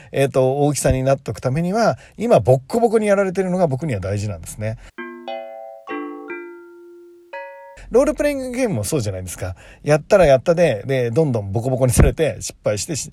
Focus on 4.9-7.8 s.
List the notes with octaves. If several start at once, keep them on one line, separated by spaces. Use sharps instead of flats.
B3 F4
C#5 E5 G5
D4 F4 A4 B4 G5 C#6
F4 F6
C#5 A#5 G#6 B6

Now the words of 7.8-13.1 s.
ロールプレイングゲームもそうじゃないですか。やったらやったで、で、どんどんボコボコにされて、失敗して、